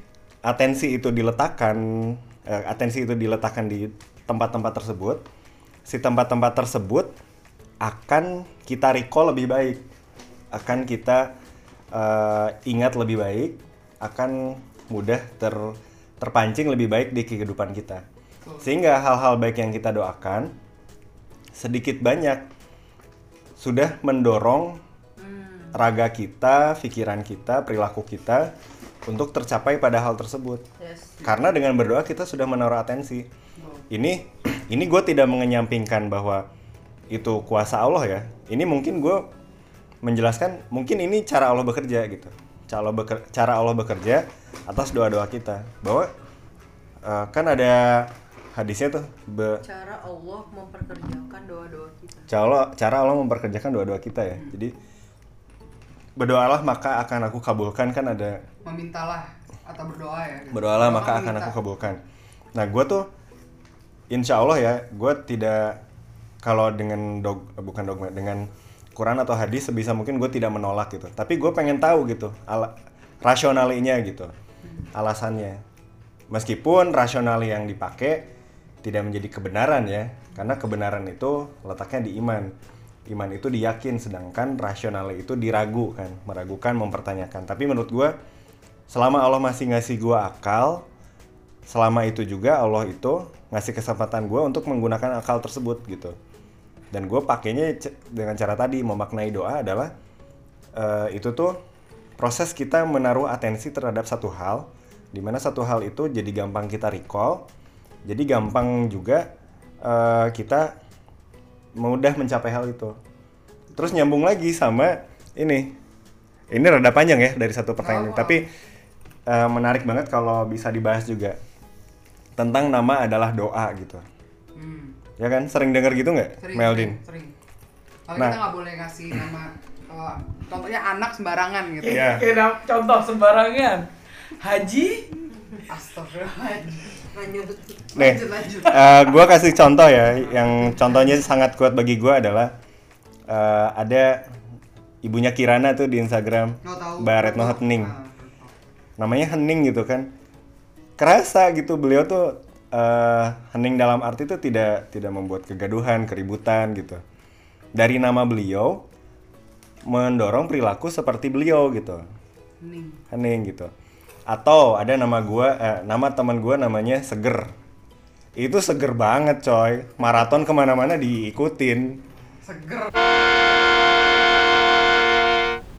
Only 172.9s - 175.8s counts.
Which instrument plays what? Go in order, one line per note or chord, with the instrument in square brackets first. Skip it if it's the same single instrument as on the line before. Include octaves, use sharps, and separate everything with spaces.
[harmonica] A#3 F4 F#5